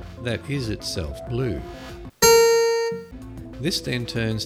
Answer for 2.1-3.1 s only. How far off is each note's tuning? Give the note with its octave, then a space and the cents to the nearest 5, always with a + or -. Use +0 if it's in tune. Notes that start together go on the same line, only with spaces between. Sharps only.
A#4 -20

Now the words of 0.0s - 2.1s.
that is itself blue.